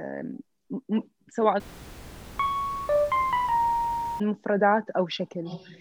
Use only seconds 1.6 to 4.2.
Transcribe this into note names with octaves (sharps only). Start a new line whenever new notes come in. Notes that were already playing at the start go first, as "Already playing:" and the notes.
C#6
D5
C6
B5
A#5